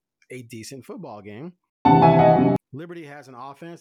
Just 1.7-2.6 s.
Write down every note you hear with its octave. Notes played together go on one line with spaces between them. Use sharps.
C3 E3 F#5 A5
E5 G#5
D#5 F#5
C3 F#3